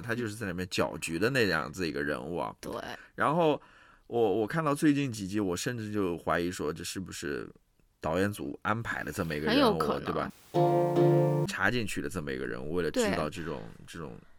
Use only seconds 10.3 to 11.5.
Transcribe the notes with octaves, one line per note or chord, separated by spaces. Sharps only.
D3 F3 A#3
D3 F3 A#3